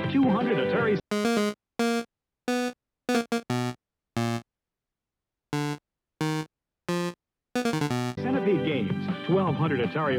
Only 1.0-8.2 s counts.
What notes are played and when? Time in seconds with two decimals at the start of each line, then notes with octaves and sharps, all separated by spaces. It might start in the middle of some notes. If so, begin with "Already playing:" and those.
1.11 G#3
1.25 A#3
1.36 G#3
1.79 A#3
2.48 B3
3.09 B3
3.15 A#3
3.32 A#3
3.50 B2
4.17 A#2
5.53 D3
6.21 D#3
6.89 F3
7.56 B3
7.65 A#3
7.73 D#3
7.81 D3
7.90 B2